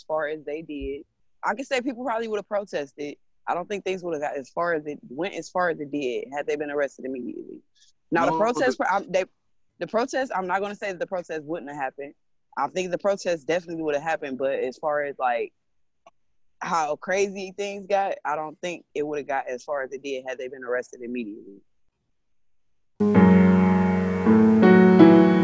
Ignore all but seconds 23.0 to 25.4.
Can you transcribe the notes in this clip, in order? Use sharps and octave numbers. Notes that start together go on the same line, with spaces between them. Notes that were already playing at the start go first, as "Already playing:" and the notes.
Already playing: G#2 G#3
F#2 F#3
A2 A3
F#3 F#4
E3 E4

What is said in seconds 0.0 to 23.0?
far as they did I can say people probably would have protested. I don't think things would have got as far as it went as far as it did had they been arrested immediately. Now No, the but protest, I'm, they, the protest. I'm not going to say that the protest wouldn't have happened. I think the protest definitely would have happened, but as far as like how crazy things got, I don't think it would have got as far as it did had they been arrested immediately.